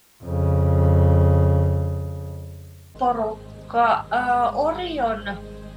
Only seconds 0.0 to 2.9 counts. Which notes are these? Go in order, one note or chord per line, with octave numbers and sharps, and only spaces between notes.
F2 C#3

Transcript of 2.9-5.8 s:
porukka, uh, Orion